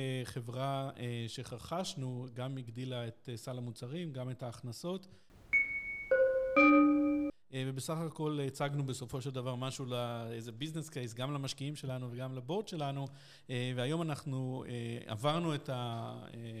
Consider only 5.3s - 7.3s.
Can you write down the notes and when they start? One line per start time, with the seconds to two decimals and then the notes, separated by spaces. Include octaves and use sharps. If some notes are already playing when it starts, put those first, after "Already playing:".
5.53 C#7
6.11 C5
6.56 D4 C#5 D#6 D7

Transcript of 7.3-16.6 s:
אה, ובסך הכל הצגנו בסופו של דבר משהו לאיזה business case, גם למשקיעים שלנו וגם לבורד שלנו, אה, והיום אנחנו אה, עברנו את, ה,